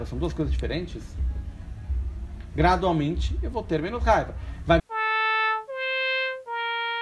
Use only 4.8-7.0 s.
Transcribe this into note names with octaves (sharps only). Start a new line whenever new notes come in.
A4
C5
A#4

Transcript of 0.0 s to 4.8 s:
são duas coisas diferentes. Gradualmente eu vou ter menos raiva. Vai